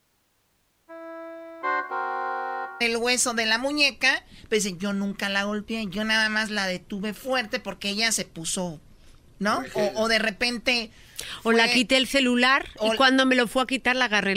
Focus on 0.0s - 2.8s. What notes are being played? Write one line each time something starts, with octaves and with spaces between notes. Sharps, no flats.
E4
D4 F#4 C5 C6
C4 F#4 A#4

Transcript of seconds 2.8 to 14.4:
el hueso de la muñeca, pues dicen, yo nunca la golpeé, yo nada más la detuve fuerte porque ella se puso, ¿no? O, o de repente... O la quité el celular o- y cuando me lo fue a quitar la agarré